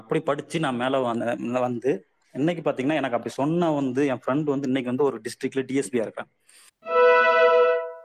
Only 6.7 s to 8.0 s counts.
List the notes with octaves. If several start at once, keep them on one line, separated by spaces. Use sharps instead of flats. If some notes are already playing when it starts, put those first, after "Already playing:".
B4 E5